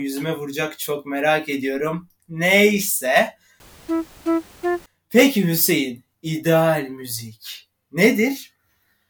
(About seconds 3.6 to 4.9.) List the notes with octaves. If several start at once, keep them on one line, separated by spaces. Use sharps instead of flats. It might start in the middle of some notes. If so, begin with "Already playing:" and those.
E4
E4
F4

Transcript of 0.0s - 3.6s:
yüzüme vuracak çok merak ediyorum. Neyse.